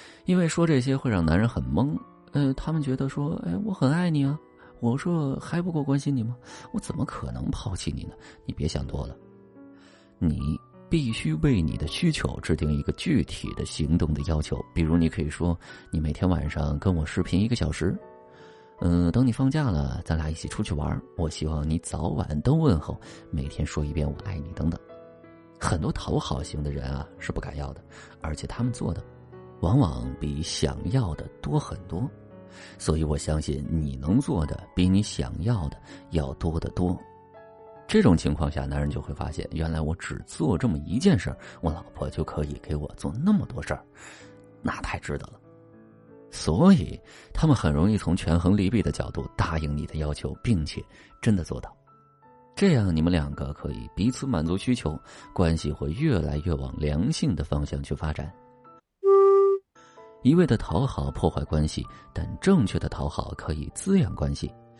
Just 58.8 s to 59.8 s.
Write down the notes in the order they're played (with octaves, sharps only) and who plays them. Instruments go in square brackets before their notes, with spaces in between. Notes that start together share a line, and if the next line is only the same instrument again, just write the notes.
[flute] G4